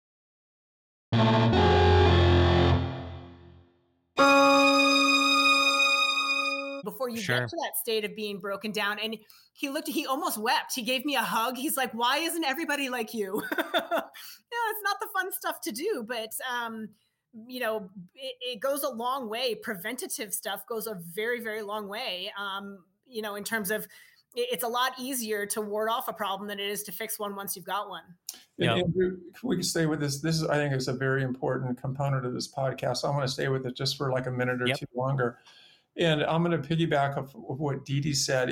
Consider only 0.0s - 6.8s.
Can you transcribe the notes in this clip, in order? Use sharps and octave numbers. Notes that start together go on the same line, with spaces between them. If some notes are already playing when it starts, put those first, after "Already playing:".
A#2 A3
F2 F#4 G#4
C3 F4
C#4 D5 D#6